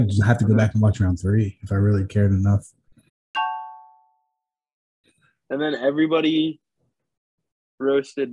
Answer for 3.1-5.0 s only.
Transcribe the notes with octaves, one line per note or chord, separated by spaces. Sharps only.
F#5 A5 C#6 G6 F7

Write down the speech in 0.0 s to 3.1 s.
just have to go back and watch round three if I really cared enough.